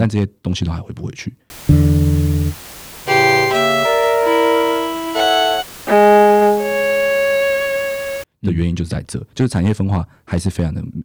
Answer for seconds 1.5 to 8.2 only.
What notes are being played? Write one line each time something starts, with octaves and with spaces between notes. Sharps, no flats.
E2 D3
E2 A2 C#3 G4 C6
C#3 A#3 E5
A#4 D5
E4
A4 C#5 E5 F#5
G#3
C#5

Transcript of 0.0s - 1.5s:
但这些东西都还回不回去